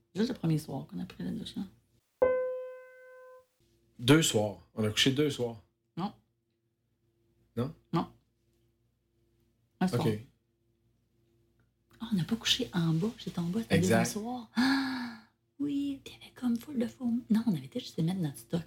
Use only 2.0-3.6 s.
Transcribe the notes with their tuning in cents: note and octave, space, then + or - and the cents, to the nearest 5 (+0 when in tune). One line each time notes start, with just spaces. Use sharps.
C5 -45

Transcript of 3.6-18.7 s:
Deux soirs. On a couché deux soirs. Non. Non? Non. OK. Ah, on n'a pas couché en bas ton boss le Exact. deuxième soir. Ah, oui, puis il y avait comme full de fourmis. Non, on avait été juste mettre notre stock.